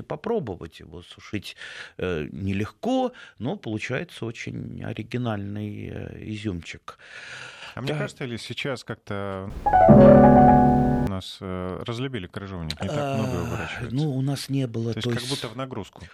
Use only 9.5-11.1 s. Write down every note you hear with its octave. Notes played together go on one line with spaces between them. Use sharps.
G#5
F#5
E5
C#2 B2 G#3 B3 D5
C#5
D5
F#5
G#5
F#5
G#5